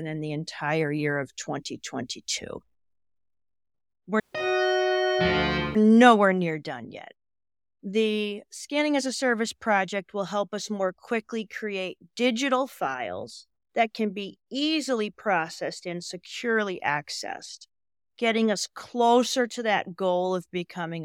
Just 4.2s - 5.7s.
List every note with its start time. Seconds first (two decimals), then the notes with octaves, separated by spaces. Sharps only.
4.35 F#4 D#5
5.20 D2 F3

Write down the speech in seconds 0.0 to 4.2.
than in the entire year of 2022. We're